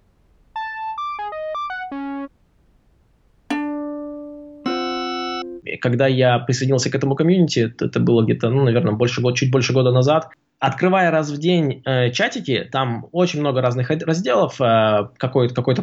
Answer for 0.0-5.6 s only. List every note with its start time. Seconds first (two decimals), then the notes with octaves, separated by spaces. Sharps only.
0.56 A5
0.98 D6
1.19 G#4
1.32 D#5
1.55 D6
1.70 F#5
1.92 C#4
3.50 D4
4.66 C4 F4 C5 F#5 E6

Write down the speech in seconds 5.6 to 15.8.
когда я присоединился к этому комьюнити, это было где-то, ну, наверное, больше, чуть больше года назад, открывая раз в день э, чатики, там очень много разных разделов, э, какой-то, какой-то